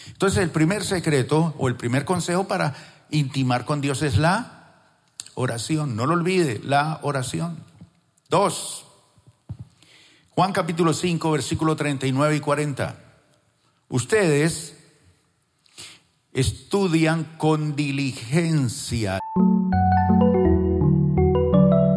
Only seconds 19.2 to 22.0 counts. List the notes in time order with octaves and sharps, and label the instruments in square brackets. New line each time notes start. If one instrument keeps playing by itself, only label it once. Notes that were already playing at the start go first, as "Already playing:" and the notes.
Already playing: [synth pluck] A5
F#3 A3
F#2 F#5
F#5
A5
F#3 A3
B4
F#4
E2 E4
D3 F#3
E2 F#4
B4
D3 F#3 D5
E5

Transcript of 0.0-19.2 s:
Entonces el primer secreto o el primer consejo para intimar con Dios es la oración. No lo olvide, la oración. Dos. Juan capítulo 5, versículo 39 y 40. Ustedes estudian con diligencia